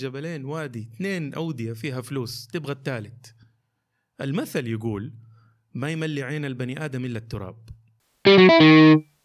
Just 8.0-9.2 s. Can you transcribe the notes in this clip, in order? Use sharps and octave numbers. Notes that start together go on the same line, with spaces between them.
G3
F#3
E4
D#3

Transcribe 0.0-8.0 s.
جبلين وادي اثنين أودية فيها فلوس تبغى الثالث. المثل يقول ما يملي عين البني آدم إلا التراب.